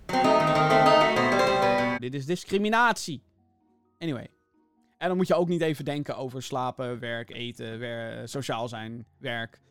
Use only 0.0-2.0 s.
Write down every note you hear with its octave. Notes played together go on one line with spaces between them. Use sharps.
F#3 C4
A3 D#4
D#3
C4
D#3
A3 C4
A3 D#4
A3 F#4
B2 C5
G3
C5
G3
B2 B4
B2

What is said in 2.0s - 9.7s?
Dit is discriminatie. Anyway. En dan moet je ook niet even denken over slapen, werk, eten, wer sociaal zijn, werk,